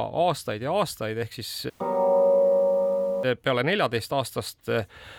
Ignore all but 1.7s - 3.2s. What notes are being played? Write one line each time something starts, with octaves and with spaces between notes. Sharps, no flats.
F#3 G3 B3 A#4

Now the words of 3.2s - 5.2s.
peale neljateist aastast